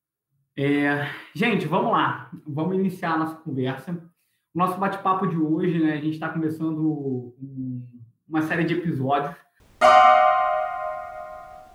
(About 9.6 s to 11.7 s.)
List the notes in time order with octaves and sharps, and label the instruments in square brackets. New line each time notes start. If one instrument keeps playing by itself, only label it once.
[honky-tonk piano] D#5 F5 F#5 C6 D6 E6